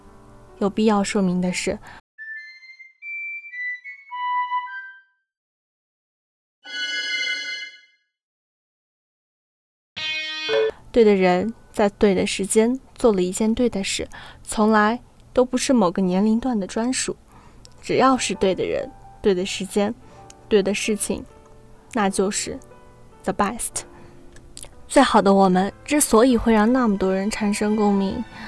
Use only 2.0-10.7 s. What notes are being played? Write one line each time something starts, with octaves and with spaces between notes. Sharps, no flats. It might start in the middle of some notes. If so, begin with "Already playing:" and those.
A6
C7
D7
B6
C#7
B5
G6
F#6 G#6 C7
D#4
A4 C#5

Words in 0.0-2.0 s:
有必要说明的是，